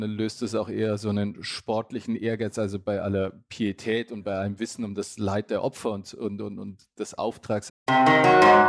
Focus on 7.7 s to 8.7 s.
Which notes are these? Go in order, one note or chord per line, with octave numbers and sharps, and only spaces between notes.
C3
D#3
F#3
G#2